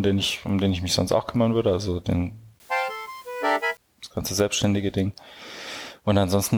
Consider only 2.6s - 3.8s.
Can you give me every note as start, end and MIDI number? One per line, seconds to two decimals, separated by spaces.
2.71 2.88 72
2.71 2.88 77
2.71 2.88 79
2.71 2.88 81
2.71 2.88 84
2.89 3.05 69
2.89 3.05 84
3.07 3.20 84
3.26 3.42 71
3.43 3.56 62
3.43 3.56 67
3.43 3.56 69
3.43 3.56 70
3.43 3.56 74
3.43 3.56 76
3.62 3.70 70
3.62 3.70 76
3.62 3.70 80
3.62 3.70 83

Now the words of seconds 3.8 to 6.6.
das ganze selbstständige Ding. Und ansonsten